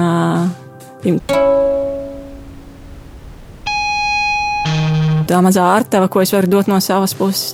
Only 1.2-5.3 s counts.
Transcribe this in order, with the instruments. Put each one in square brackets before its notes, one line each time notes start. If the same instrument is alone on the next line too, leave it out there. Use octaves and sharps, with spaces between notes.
[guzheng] C#4 E4
[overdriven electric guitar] G#5
D#3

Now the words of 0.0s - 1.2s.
ja